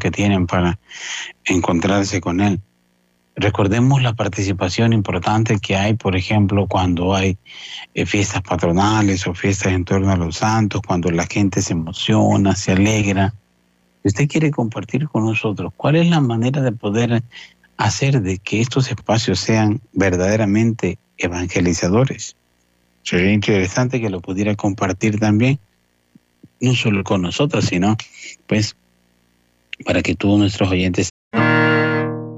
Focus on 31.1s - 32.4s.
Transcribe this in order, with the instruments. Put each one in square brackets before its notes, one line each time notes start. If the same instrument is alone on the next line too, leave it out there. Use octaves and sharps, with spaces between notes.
[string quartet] A#2 D#3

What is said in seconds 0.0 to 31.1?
que tienen para encontrarse con Él. Recordemos la participación importante que hay, por ejemplo, cuando hay eh, fiestas patronales o fiestas en torno a los santos, cuando la gente se emociona, se alegra. Usted quiere compartir con nosotros cuál es la manera de poder hacer de que estos espacios sean verdaderamente evangelizadores. Sería interesante que lo pudiera compartir también, no solo con nosotros, sino pues para que todos nuestros oyentes